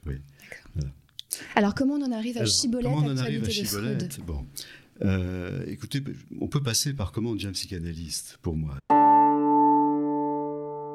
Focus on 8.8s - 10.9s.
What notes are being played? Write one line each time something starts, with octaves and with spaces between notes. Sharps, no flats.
D3 A4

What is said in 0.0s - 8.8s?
Oui. Alors comment on en arrive à Chibolette Comment on en arrive à Chibolette? Bon. Euh, écoutez, on peut passer par comment on devient psychanalyste, pour moi.